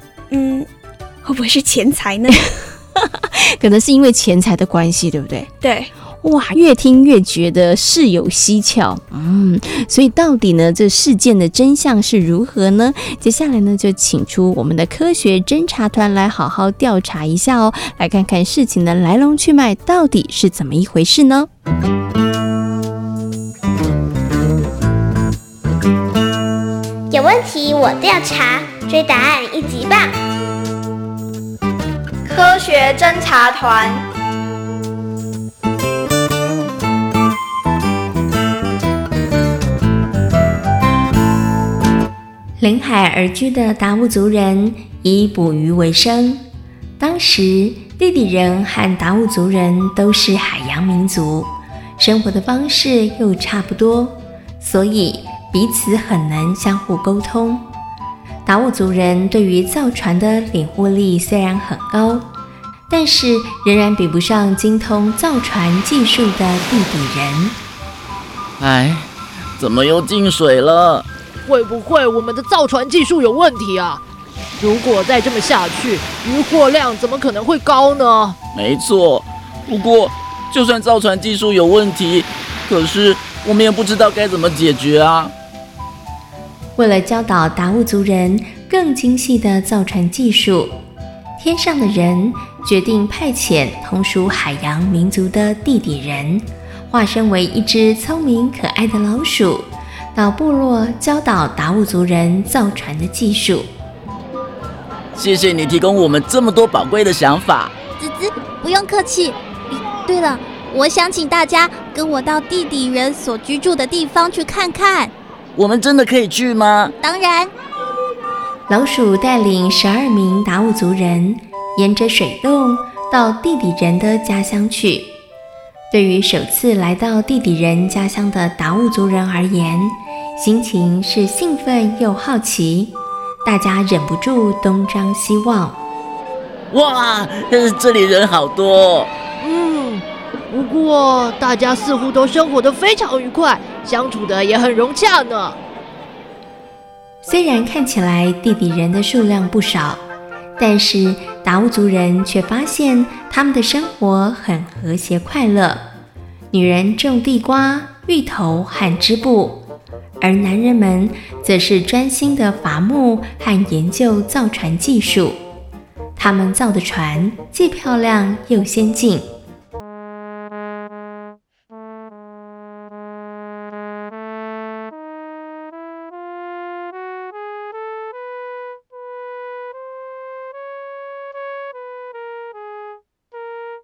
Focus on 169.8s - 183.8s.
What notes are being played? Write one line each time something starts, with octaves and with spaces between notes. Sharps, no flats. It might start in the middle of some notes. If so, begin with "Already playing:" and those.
Already playing: G#3
G#3
G#3
A3
G#3
G#3
G#3
A3
D#4
E4
F4
F#4
G#4
A4
B4
B4
C5
C#5
C#5
B4
A#4
G#4
A#4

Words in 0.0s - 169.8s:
嗯，会不会是钱财呢？可能是因为钱财的关系，对不对？对。哇，越听越觉得事有蹊跷，嗯，所以到底呢，这事件的真相是如何呢？接下来呢，就请出我们的科学侦查团来好好调查一下哦，来看看事情的来龙去脉到底是怎么一回事呢？有问题我调查，追答案一级棒！科学侦查团。临海而居的达悟族人以捕鱼为生。当时，地底人和达悟族人都是海洋民族，生活的方式又差不多，所以彼此很能相互沟通。达悟族人对于造船的领悟力虽然很高，但是仍然比不上精通造船技术的地底人。哎，怎么又进水了？会不会我们的造船技术有问题啊？如果再这么下去，渔获量怎么可能会高呢？没错，不过就算造船技术有问题，可是我们也不知道该怎么解决啊。为了教导达悟族人更精细的造船技术，天上的人决定派遣同属海洋民族的地底人，化身为一只聪明可爱的老鼠。到部落教导达悟族人造船的技术。谢谢你提供我们这么多宝贵的想法。滋滋，不用客气。对了，我想请大家跟我到地底人所居住的地方去看看。我们真的可以去吗？当然。老鼠带领十二名达悟族人，沿着水洞到地底人的家乡去。对于首次来到地底人家乡的达悟族人而言，心情是兴奋又好奇，大家忍不住东张西望。哇，这里人好多。嗯，不过大家似乎都生活得非常愉快，相处得也很融洽呢。虽然看起来地底人的数量不少，但是达悟族人却发现他们的生活很和谐快乐。女人种地瓜、芋头和织布，而男人们则是专心的伐木和研究造船技术。他们造的船既漂亮又先进。